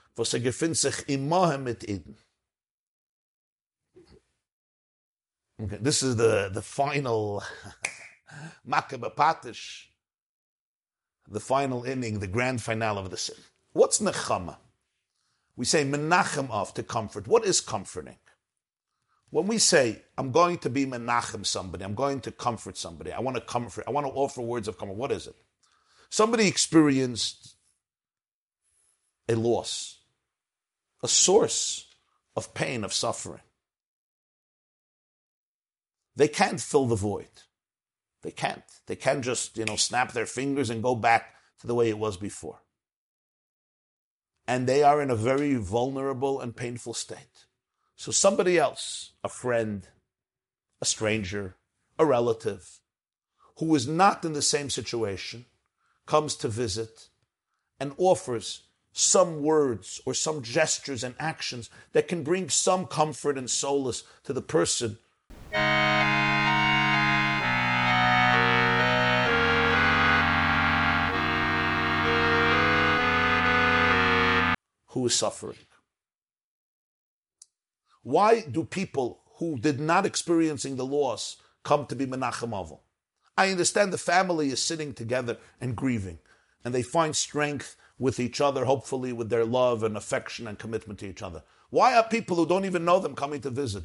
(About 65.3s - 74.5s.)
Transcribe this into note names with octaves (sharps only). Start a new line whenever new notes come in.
C#3 G#3 D#4 D#5 F#5
F5 G#5
F#5 A#5
F5 G#5
B2 F#3 B3
D#5 F#5
F#4 A#4
B4 D#5
F2 D#3 A#3 C#4 A#4 C#5
G#4 B4
F#2 D#3 A#3 D#4 F#4
F#4 A#4
G#4 B4
F#2 F3 B3
G#4 B4
F#4 A#4